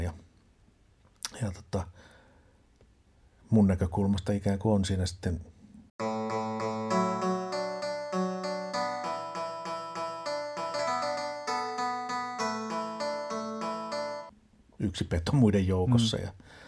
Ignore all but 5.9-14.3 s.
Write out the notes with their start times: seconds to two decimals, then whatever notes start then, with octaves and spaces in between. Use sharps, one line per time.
6.00 A2
6.30 A2
6.60 A2
6.91 F#3 E4
7.22 F#3
7.52 D4
7.82 D4
8.13 F#3
8.44 D4
8.74 B3 D4
9.04 E3
9.35 E3
9.66 E3
9.96 E3
10.26 D4
10.57 E3
10.74 D4
10.79 E4
10.87 B3
11.02 D4
11.17 D4
11.48 B3 A4
11.78 B3
12.09 B3
12.39 A3 B4
12.70 E3
13.00 D4
13.30 A3
13.62 E3
13.92 D4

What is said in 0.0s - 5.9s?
Ja, ja tota, mun näkökulmasta ikään kuin on siinä sitten